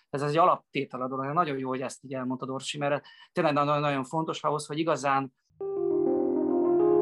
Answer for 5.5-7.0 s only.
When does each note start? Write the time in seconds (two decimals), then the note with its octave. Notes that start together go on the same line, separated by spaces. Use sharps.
5.61 G4
5.77 F4
5.91 D#4
6.06 C4
6.20 D4
6.36 D#4
6.50 F4
6.62 D#4
6.65 F4
6.80 G#4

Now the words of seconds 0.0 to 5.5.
Ez egy alaptétel a dolog. Nagyon jó, hogy ezt így elmondtad, Orsi, mert tényleg nagyon, nagyon fontos ahhoz, hogy igazán